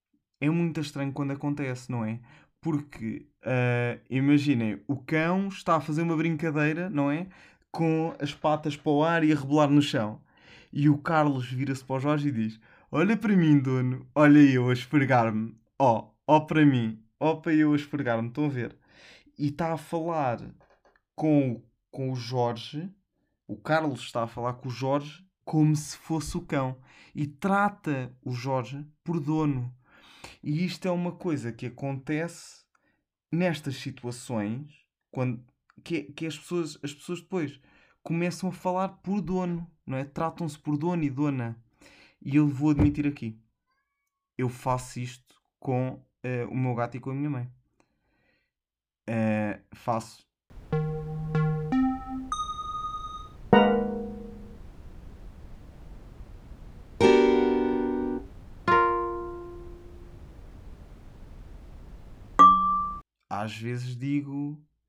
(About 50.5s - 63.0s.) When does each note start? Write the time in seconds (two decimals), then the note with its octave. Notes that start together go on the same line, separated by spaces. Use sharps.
50.73 D#3
51.35 D#3
51.72 C4
52.32 D#6
53.53 G#3 A#3 A#4 B4 F#5 A#5
57.01 B3 D4 F#4 G4 A#4
58.68 F4 A#4
62.39 D6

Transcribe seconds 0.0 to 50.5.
É muito estranho quando acontece, não é? Porque, uh, imaginem, o cão está a fazer uma brincadeira, não é? Com as patas para o ar e a rebolar no chão. E o Carlos vira-se para o Jorge e diz: Olha para mim, dono, olha eu a esfregar-me. Ó, oh, ó oh para mim, ó oh para eu a esfregar-me. Estão a ver? E está a falar com, com o Jorge. O Carlos está a falar com o Jorge como se fosse o cão. E trata o Jorge por dono. E isto é uma coisa que acontece nestas situações quando que, que as, pessoas, as pessoas depois começam a falar por dono, não é? Tratam-se por dono e dona. E eu vou admitir aqui, eu faço isto com uh, o meu gato e com a minha mãe. uh, faço.